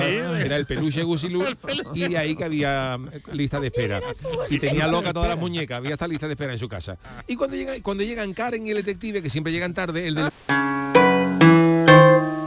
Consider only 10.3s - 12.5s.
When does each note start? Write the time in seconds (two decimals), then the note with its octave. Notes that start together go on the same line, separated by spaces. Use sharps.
10.49 C#3
10.95 F#2 B4
11.41 E3
11.88 D#3 C5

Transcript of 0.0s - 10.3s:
era, era el peluche Gusilú, y de ahí que había eh, lista de espera. Y tenía loca todas las muñecas, había esta lista de espera en su casa. Y cuando llega, cuando llegan Karen y el detective, que siempre llegan tarde, el del